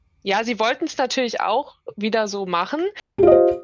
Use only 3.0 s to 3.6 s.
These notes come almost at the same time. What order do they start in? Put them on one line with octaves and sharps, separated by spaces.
G4 F4 D#5 C5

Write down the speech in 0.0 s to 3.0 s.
ja, sie wollten es natürlich auch wieder so machen.